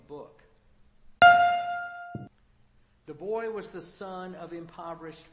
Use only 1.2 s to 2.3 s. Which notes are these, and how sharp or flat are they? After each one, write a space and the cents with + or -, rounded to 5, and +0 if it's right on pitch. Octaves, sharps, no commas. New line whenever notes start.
F5 +10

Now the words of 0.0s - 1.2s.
book.